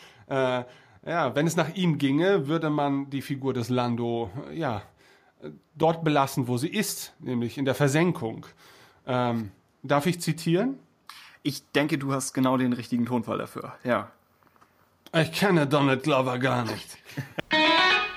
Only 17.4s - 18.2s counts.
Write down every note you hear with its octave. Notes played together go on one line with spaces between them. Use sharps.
D#4
E4
F#4
G#4